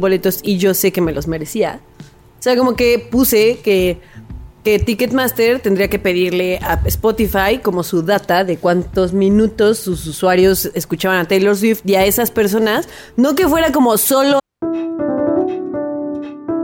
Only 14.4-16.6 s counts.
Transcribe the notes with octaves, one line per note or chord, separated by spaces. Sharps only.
E4
D4
C4
D4
E4
F#4
D4
E4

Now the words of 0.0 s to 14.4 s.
boletos y yo sé que me los merecía. O sea, como que puse que, que Ticketmaster tendría que pedirle a Spotify como su data de cuántos minutos sus usuarios escuchaban a Taylor Swift y a esas personas, no que fuera como solo